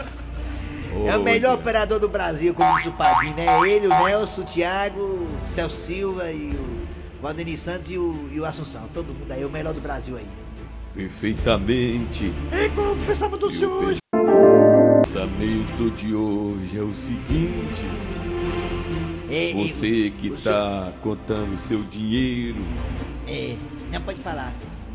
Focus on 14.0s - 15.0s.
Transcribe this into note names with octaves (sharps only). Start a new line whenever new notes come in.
A3 F4 A4
D#4 G4
A2
D4 F4
A3 D#4
C4 D4 F4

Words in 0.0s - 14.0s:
É o melhor operador do Brasil, como disse o Padinho, né? Ele, o Nelson, o Thiago, o Celso Silva e o Valdemir Santos e o, e o Assunção. Todo mundo aí, o melhor do Brasil aí. Perfeitamente. Ei, como E o senhor hoje?